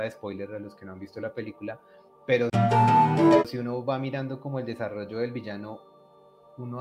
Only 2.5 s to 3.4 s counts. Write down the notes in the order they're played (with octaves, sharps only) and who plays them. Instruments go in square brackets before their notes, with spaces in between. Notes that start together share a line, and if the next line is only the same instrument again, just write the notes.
[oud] A#2 G3 F4
[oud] A#2 G4 A#4 [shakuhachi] A5
[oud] D#3 G3 B3
[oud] D3 G3 [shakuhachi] E4
[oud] G#4 D5 D#5